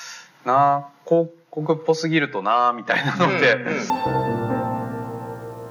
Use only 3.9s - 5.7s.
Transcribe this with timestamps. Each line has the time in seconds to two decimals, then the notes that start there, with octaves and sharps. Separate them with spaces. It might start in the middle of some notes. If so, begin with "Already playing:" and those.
Already playing: C4 A5
4.05 C2
4.27 A#2
4.50 C4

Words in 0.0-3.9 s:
なあ広告っぽすぎるとなあみたいなのって、うん